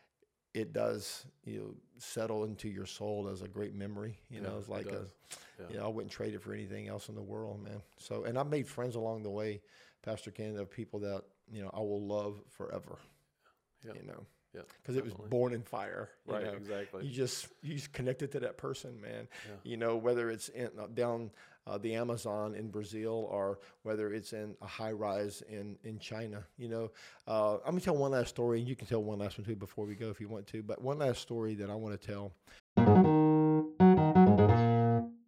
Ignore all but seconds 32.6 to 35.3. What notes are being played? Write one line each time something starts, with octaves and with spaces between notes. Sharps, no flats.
A#2 A#3
G#2 G#3
F#3
D#3
F#3
D#3
F#3
G#2 G#3
G#2 G#3
A#2 A#3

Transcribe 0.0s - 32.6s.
it does you know settle into your soul as a great memory you know Yeah, it's it like a, does. you know I wouldn't trade it for anything else in the world man so and I made friends along the way Pastor Ken of people that you know I will love forever Yeah. you know yeah. because it was born in fire. Right, know. exactly. You just you just connected to that person, man. You know whether it's in, uh, down uh, the Amazon in Brazil or whether it's in a high rise in in China. You know, uh, I'm gonna tell one last story, and you can tell one last one too before we go if you want to. But one last story that I want to tell